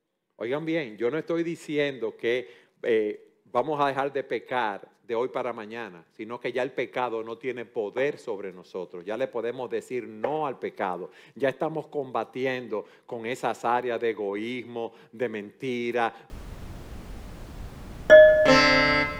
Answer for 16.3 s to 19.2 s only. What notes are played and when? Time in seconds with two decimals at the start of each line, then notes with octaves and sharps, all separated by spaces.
18.10 D#5
18.45 D3 C4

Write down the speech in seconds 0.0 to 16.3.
Oigan bien, yo no estoy diciendo que eh, vamos a dejar de pecar de hoy para mañana, sino que ya el pecado no tiene poder sobre nosotros. Ya le podemos decir no al pecado. Ya estamos combatiendo con esas áreas de egoísmo, de mentira,